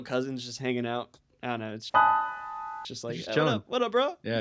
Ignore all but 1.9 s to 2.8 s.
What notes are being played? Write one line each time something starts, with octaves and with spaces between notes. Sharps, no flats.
G#5 A5 B5 D#6 F#6